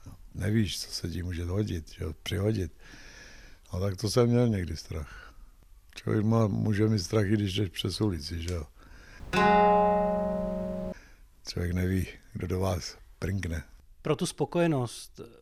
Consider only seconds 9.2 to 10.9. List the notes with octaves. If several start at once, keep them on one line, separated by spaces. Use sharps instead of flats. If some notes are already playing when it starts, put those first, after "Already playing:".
F#3 G#3